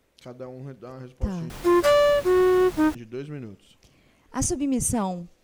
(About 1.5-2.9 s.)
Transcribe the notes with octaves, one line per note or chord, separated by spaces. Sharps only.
F4
D5
F#4
D#4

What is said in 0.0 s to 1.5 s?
cada um dá uma respostinha Tá.